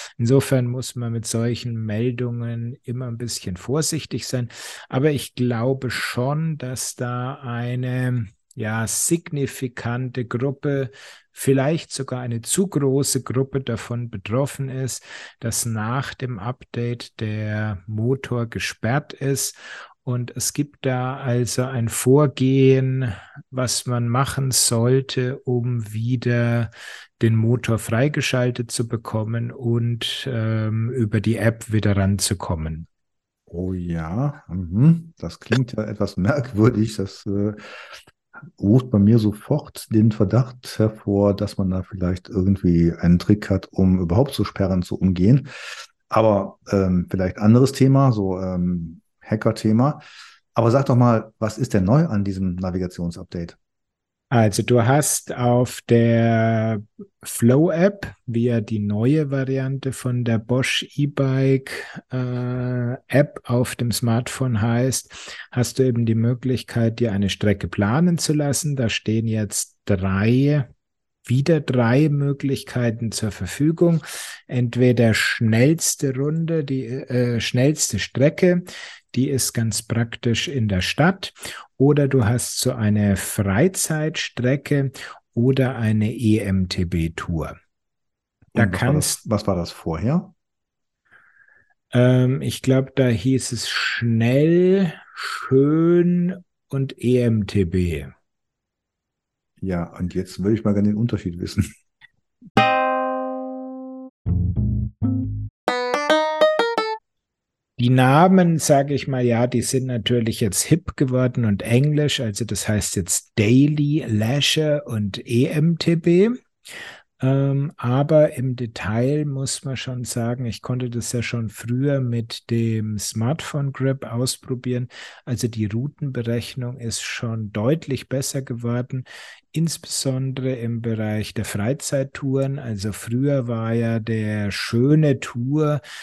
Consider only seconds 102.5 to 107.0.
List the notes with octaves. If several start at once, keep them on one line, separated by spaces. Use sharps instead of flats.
C4 C5 D#5
A1 F2
F1 C2 A#2 G#3
G#2 A#3 C4
G#1
B3
D4
D#4
D#5
A#4
A4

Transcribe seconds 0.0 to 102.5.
Insofern muss man mit solchen Meldungen immer ein bisschen vorsichtig sein. Aber ich glaube schon, dass da eine ja, signifikante Gruppe, vielleicht sogar eine zu große Gruppe davon betroffen ist, dass nach dem Update der Motor gesperrt ist. Und es gibt da also ein Vorgehen, was man machen sollte, um wieder den Motor freigeschaltet zu bekommen und ähm, über die App wieder ranzukommen. Oh ja, mhm. das klingt ja etwas merkwürdig. Das äh, ruft bei mir sofort den Verdacht hervor, dass man da vielleicht irgendwie einen Trick hat, um überhaupt so Sperren zu umgehen. Aber ähm, vielleicht anderes Thema, so ähm, Hacker-Thema. Aber sag doch mal, was ist denn neu an diesem Navigationsupdate? Also du hast auf der Flow-App, wie ja die neue Variante von der Bosch E-Bike äh, App auf dem Smartphone heißt, hast du eben die Möglichkeit, dir eine Strecke planen zu lassen. Da stehen jetzt drei wieder drei Möglichkeiten zur Verfügung. Entweder schnellste Runde, die äh, schnellste Strecke, die ist ganz praktisch in der Stadt. Oder du hast so eine Freizeitstrecke oder eine EMTB-Tour. Da was kannst. War das, was war das vorher? Ähm, ich glaube, da hieß es schnell, schön und EMTB. Ja, und jetzt würde ich mal gerne den Unterschied wissen.